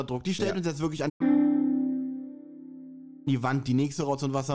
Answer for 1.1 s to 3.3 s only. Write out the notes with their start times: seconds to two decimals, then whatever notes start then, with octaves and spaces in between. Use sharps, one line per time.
1.20 E3 C4 D4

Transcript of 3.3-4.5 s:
die Wand. Die nächste Rotz und Wasser